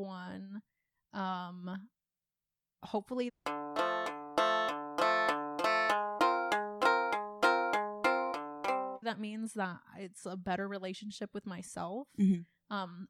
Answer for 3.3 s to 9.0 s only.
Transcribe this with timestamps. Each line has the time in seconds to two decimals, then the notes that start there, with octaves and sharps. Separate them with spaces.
3.46 D3
3.76 F3 A3
4.06 D3
4.38 F3 A3
4.68 D3
4.98 F3 A3
5.29 D3
5.59 F3
5.64 A3
5.89 G#3
6.21 C4 F4 A#4
6.52 G#3
6.82 C4 F4 A#4
7.12 G#3
7.43 C4 F4 A#4
7.73 G#3
8.04 C4 F4 A#4
8.34 D3
8.64 G3 C4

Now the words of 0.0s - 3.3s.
one um hopefully